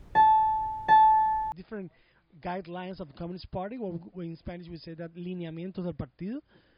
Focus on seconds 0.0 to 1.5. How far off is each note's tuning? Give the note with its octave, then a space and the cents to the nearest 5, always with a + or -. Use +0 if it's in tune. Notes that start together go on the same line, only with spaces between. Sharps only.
A5 -15
A5 -15